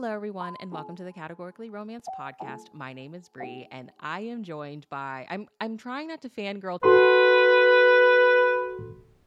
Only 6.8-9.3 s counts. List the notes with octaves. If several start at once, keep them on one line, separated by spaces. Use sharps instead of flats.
F#4 A4 B4 C6